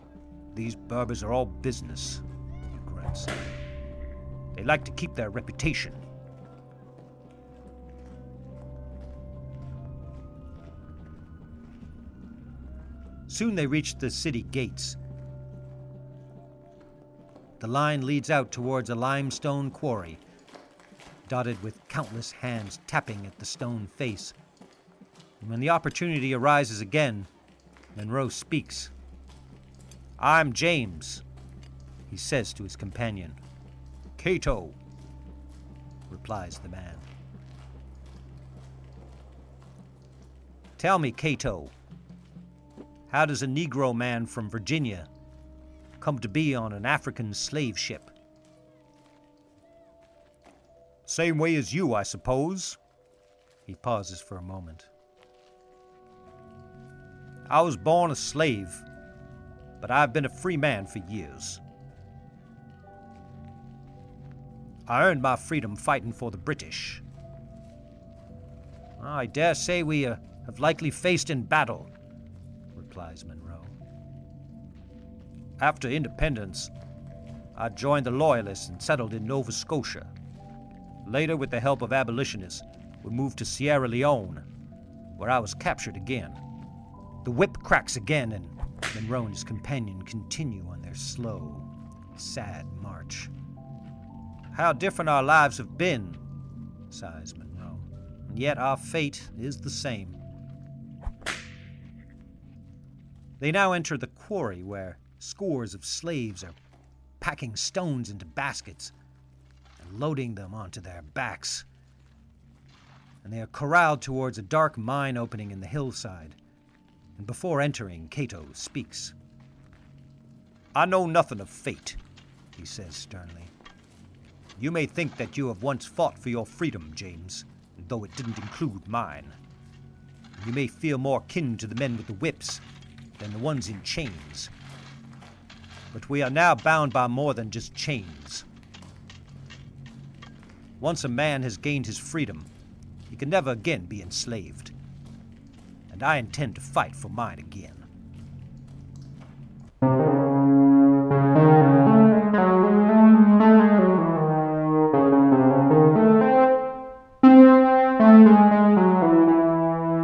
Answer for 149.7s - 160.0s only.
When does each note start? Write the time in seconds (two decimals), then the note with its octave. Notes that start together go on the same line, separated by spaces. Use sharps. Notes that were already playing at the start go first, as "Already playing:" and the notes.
149.82 C3
149.99 D#3
150.08 C#3
151.11 C#3
151.35 D#3
151.61 C#3
151.87 A3
152.12 G#3
152.33 G#3
152.38 F#3
152.63 G#3
152.89 A3
153.15 G#3
153.40 A3
153.59 G#3
153.79 F#3
153.98 E3
154.16 D#3
154.93 C#3
155.12 C#3
155.31 C3
155.51 C#3
155.70 D#3
155.96 A3
156.21 C4
157.23 C4
158.00 A3
158.26 G#3
158.51 G#3
158.77 F#3
159.02 E3
159.27 E3